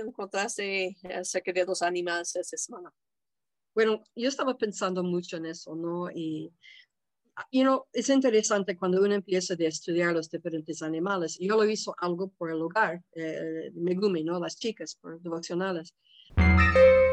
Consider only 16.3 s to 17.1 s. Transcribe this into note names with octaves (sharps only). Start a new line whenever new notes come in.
E2 F#3 C7
D#6 E6 A6 A#6 D7 E7
C5 C#7